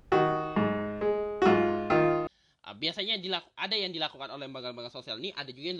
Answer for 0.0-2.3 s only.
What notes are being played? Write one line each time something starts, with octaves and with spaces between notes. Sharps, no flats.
D#3 F#4
G#2
G#3
F#4
G#2 F4
D#3 F4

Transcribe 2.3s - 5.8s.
Ah, biasanya dilaku, ada yang dilakukan oleh lembaga-lembaga sosial. Ini ada juga yang